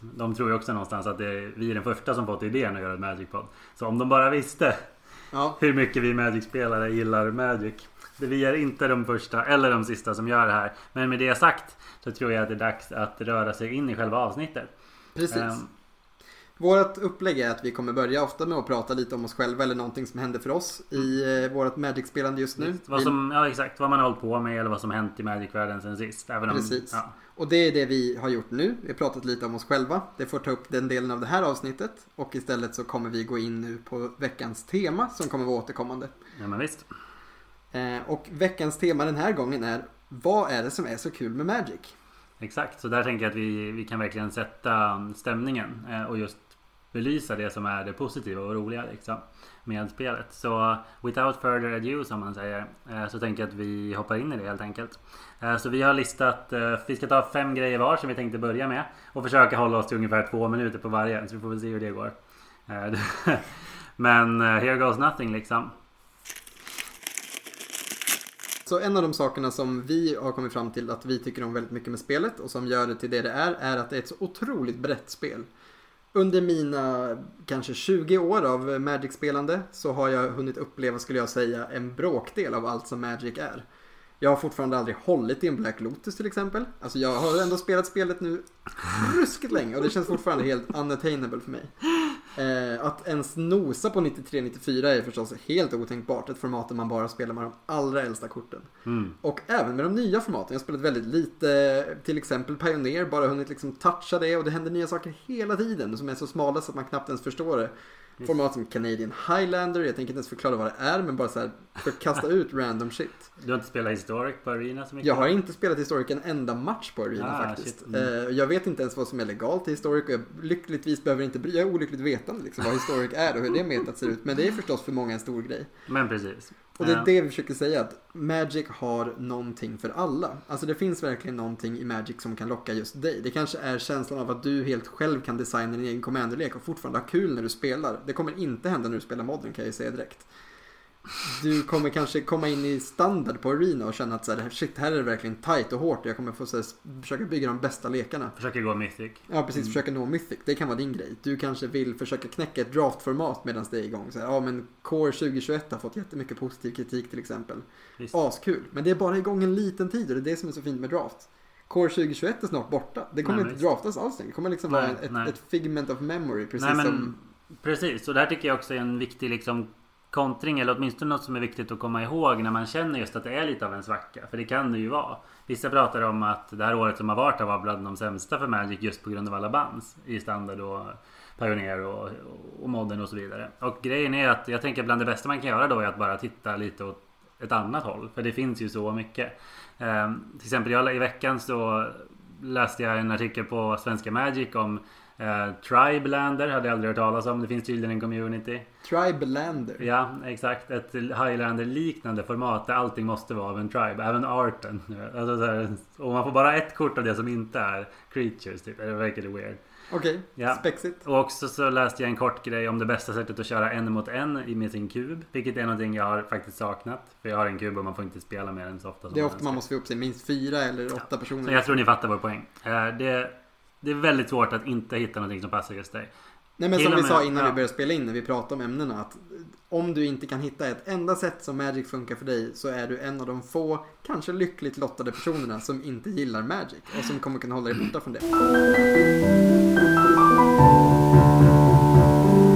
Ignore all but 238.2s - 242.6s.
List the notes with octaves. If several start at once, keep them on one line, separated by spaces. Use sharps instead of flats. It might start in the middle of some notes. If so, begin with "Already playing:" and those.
Already playing: E4
E6
B3
G6
B3
B6
E3 B6
G2
E4
E3 G6
E6
E3
D6
B3
B5
D2 A5
D2
D2
D2
D2
D2
G3